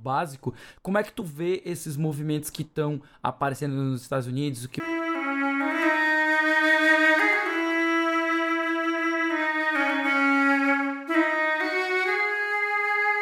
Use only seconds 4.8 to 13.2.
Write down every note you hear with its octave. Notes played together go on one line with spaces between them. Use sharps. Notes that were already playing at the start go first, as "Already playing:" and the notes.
Already playing: E4
C#4
D#4
E4
D#4
G#4
F#4
E4
D#4
C#4
D#4
C#4
E4
D#4
F#4
G#4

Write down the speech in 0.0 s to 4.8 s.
básico. Como é que tu vê esses movimentos que estão aparecendo nos Estados Unidos? O, que,